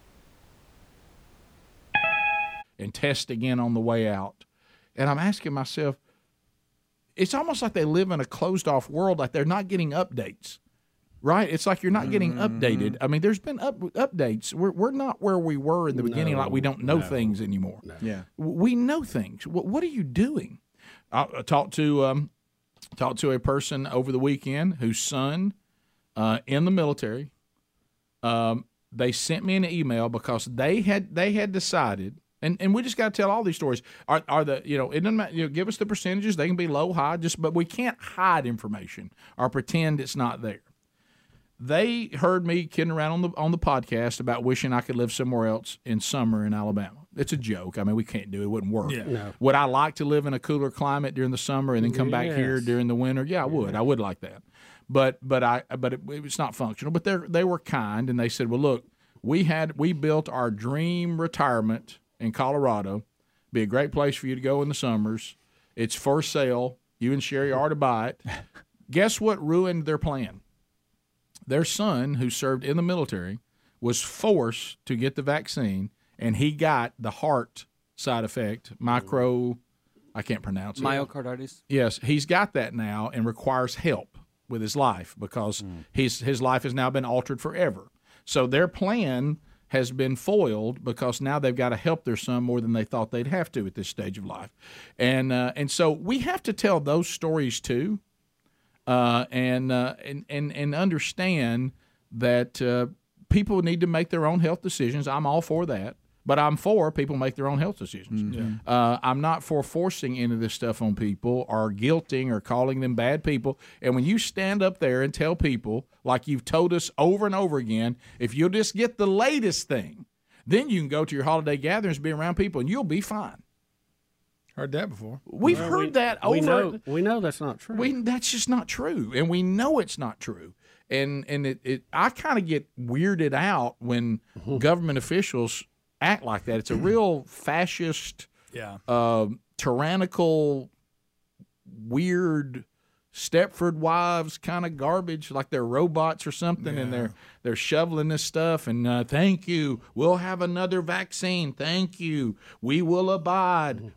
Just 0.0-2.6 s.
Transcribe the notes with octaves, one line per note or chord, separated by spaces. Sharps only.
G#5
E5
G#5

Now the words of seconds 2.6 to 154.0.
and test again on the way out. And I'm asking myself, it's almost like they live in a closed off world, like they're not getting updates. Right? It's like you're not getting updated. I mean, there's been up, updates. We're, we're not where we were in the beginning, like we don't know no. things anymore. Yeah. We know things. What, what are you doing? I, I talked to um, talked to a person over the weekend whose son uh, in the military. Um, they sent me an email because they had they had decided, and, and we just got to tell all these stories. Are, are the you know it doesn't matter. You know, give us the percentages. They can be low, high, just but we can't hide information or pretend it's not there. They heard me kidding around on the on the podcast about wishing I could live somewhere else in summer in Alabama. It's a joke. I mean, we can't do it. It wouldn't work. Yeah. No. Would I like to live in a cooler climate during the summer and then come back here during the winter? Yeah, I would. I would like that. But but I but it, it's not functional. But they they were kind and they said, well, look, we had we built our dream retirement in Colorado. Be a great place for you to go in the summers. It's for sale. You and Sherry are to buy it. Guess what ruined their plan? Their son, who served in the military, was forced to get the vaccine, and he got the heart side effect, micro. I can't pronounce it. Myocarditis. Yes, he's got that now and requires help with his life because hmm. his his life has now been altered forever. So their plan has been foiled because now they've got to help their son more than they thought they'd have to at this stage of life, and uh, and so we have to tell those stories too, uh, and, uh, and and and understand that uh, people need to make their own health decisions. I'm all for that. But I'm for people make their own health decisions. Uh, I'm not for forcing any of this stuff on people or guilting or calling them bad people. And when you stand up there and tell people, like you've told us over and over again, if you'll just get the latest thing, then you can go to your holiday gatherings, be around people, and you'll be fine. Heard that before. We've Well, heard we- that over. we know- we know that's not true. We, that's just not true, and we know it's not true. And and it, it I kind of get weirded out when Mm-hmm. government officials act like that. It's a real fascist, Yeah. uh, tyrannical, weird. Stepford wives kind of garbage, like they're robots or something, and they're they're shoveling this stuff. And uh, thank you, we'll have another vaccine. Thank you, we will abide.